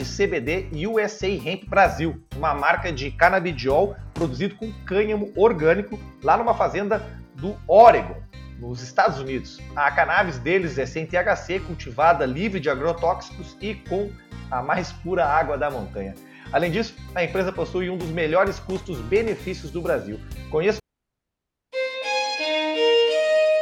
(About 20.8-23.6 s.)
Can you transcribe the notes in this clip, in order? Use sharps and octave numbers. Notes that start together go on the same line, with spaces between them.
C5
G#5
D#4
A#4
D#5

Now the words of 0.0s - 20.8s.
CBD USA Hemp Brasil, uma marca de canabidiol produzido com cânhamo orgânico lá numa fazenda do Oregon. nos Estados Unidos. A cannabis deles é sem THC, cultivada livre de agrotóxicos e com a mais pura água da montanha. Além disso, a empresa possui um dos melhores custos-benefícios do Brasil. Conheça